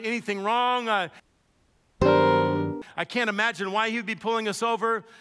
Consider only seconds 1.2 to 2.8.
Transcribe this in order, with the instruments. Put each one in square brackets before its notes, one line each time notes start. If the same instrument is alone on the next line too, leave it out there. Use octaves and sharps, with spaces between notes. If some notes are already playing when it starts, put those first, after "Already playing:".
[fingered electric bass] G2 D#3 F#3 [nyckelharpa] B3 A#4 [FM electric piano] D4 G4 [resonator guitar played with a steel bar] C5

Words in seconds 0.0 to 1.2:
anything wrong. Uh,